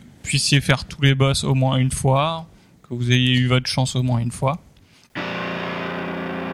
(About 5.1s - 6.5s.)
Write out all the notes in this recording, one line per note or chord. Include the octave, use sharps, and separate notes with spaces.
F2 D4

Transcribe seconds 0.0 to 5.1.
puissiez faire tous les boss au moins une fois, que vous ayez eu votre chance au moins une fois.